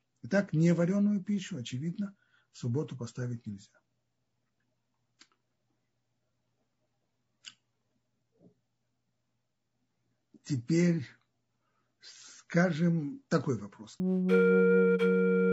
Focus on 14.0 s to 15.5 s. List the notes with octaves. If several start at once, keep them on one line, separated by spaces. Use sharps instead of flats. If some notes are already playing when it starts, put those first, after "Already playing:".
Already playing: F#3
A#4
F#3 A#4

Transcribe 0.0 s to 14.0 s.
Итак, невареную пищу, очевидно, в субботу поставить нельзя. Теперь скажем такой вопрос.